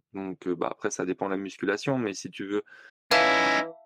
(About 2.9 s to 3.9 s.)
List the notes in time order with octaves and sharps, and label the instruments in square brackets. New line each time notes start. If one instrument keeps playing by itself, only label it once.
[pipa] E3 [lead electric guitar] C#4 D#4 [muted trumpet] E4 [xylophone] E5 F5 A5